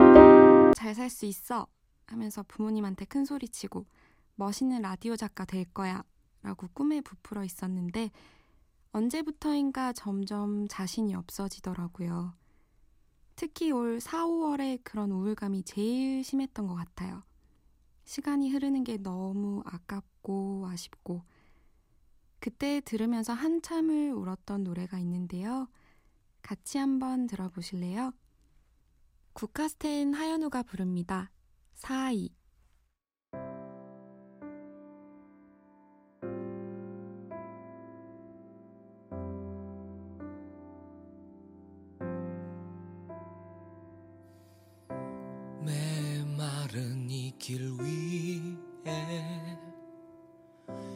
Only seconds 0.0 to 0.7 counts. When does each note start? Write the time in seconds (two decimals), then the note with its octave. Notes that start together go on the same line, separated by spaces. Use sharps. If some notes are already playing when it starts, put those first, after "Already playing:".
Already playing: C4 D#4 F4 G4
0.15 D#4 G4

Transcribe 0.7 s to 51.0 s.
잘살수 있어 하면서 부모님한테 큰 소리 치고 멋있는 라디오 작가 될 거야 라고 꿈에 부풀어 있었는데 언제부터인가 점점 자신이 없어지더라고요. 특히 올 4, 5월에 그런 우울감이 제일 심했던 것 같아요. 시간이 흐르는 게 너무 아깝고 아쉽고 그때 들으면서 한참을 울었던 노래가 있는데요. 같이 한번 들어보실래요? 국카스텐 하연우가 부릅니다. 사이